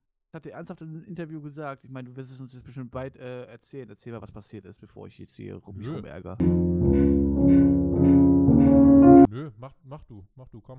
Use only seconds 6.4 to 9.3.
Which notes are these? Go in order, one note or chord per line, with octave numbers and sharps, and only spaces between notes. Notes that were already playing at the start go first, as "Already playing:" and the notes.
Already playing: F2 D#3
C#2 C#3
F2 C#3 C#4
F2 C#3
D#2 C#3 A#3
C#4
C#4
C#3 F4